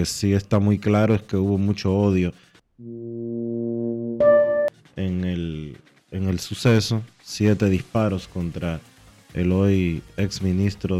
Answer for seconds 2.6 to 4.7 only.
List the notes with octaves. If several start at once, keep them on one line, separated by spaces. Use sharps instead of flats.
A#2
D5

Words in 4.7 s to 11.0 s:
en el, en el suceso. Siete disparos contra el hoy ex ministro